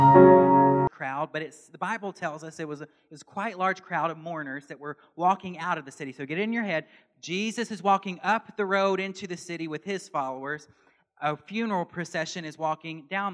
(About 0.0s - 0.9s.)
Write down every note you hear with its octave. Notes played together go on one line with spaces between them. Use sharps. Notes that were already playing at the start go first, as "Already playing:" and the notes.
Already playing: C#3 A#5
F#3 C#4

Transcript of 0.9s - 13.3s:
crowd. But it's, the Bible tells us it was, a, it was quite a large crowd of mourners that were walking out of the city. So get it in your head. Jesus is walking up the road into the city with his followers. A funeral procession is walking down